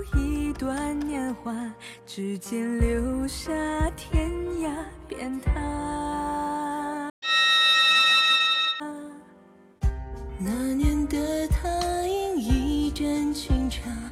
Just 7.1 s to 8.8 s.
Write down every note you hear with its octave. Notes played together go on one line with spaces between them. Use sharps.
E6 A#6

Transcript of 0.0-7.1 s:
一段年华？指尖留下天涯变他。